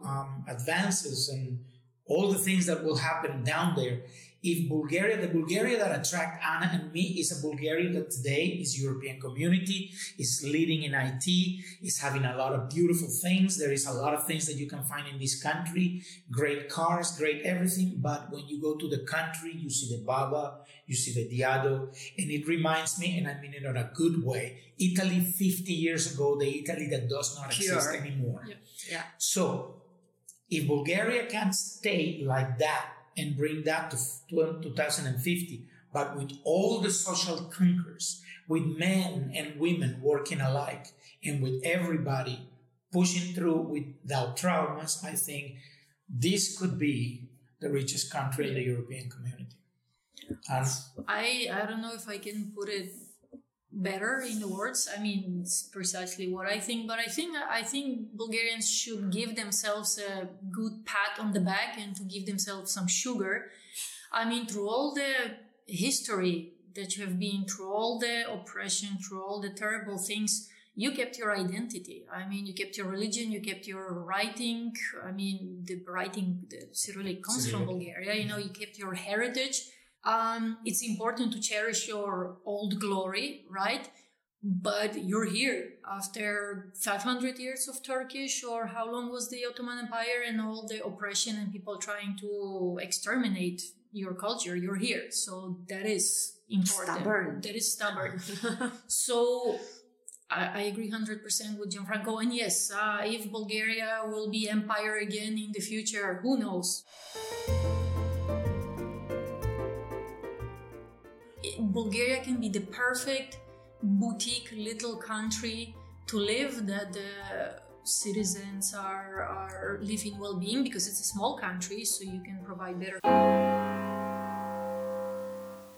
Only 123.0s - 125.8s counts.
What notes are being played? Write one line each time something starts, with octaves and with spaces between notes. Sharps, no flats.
G2 C4 E4 G#4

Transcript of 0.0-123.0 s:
um, advances and all the things that will happen down there. If Bulgaria, the Bulgaria that attract Anna and me is a Bulgaria that today is European community, is leading in IT, is having a lot of beautiful things. There is a lot of things that you can find in this country. Great cars, great everything. But when you go to the country, you see the Baba, you see the Diado, and it reminds me, and I mean it in a good way, Italy 50 years ago, the Italy that does not Pure. exist anymore. Yeah. So, if Bulgaria can stay like that and bring that to um, 2050, but with all the social conquerors, with men and women working alike, and with everybody pushing through without traumas, I think this could be the richest country in the European community. And I I don't know if I can put it better in the words. I mean, it's precisely what I think, but I think I think Bulgarians should give themselves a good pat on the back and to give themselves some sugar. I mean, through all the history that you have been, through all the oppression, through all the terrible things, you kept your identity. I mean, you kept your religion, you kept your writing. I mean, the writing, the Cyrillic comes from Bulgaria. You know, you kept your heritage. Um, it's important to cherish your old glory, right? but you're here after 500 years of Turkish or how long was the Ottoman Empire and all the oppression and people trying to exterminate your culture. You're here. So that is important. Stubborn. That is stubborn. so I, I, agree 100% with Gianfranco. And yes, uh, if Bulgaria will be empire again in the future, who knows? Bulgaria can be the perfect boutique little country to live that the citizens are, are living well-being because it's a small country so you can provide better